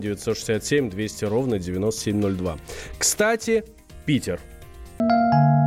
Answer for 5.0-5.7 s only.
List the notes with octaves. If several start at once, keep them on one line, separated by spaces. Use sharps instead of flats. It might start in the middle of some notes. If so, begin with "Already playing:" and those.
Already playing: A#3 E5
F5
D3 G#5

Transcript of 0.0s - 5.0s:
967 200 ровно 9702. Кстати, Питер–